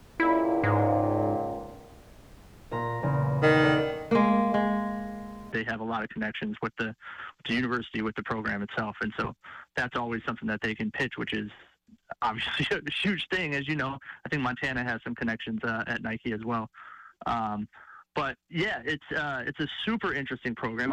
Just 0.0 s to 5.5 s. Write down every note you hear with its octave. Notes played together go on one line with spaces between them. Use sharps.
C#2 A#2 E4
G#2
A#2 A#5
E2 A#2 C#3
D#3 F#5 G5
A4 D5 F#5
G#3 A#3
G#3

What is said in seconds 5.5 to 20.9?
They have a lot of connections with the, with the university, with the program itself, and so that's always something that they can pitch, which is obviously a huge thing. As you know, I think Montana has some connections uh, at Nike as well. Um, but yeah, it's uh, it's a super interesting program.